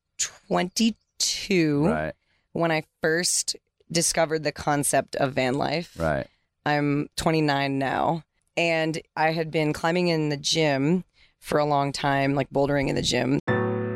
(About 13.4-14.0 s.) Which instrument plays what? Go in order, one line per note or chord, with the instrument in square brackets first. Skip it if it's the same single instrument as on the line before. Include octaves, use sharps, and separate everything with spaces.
[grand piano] A2 F#3 B3 A6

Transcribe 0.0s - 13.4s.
22 right, when I first discovered the concept of van life. right. I'm 29 now, and I had been climbing in the gym for a long time, like bouldering in the gym.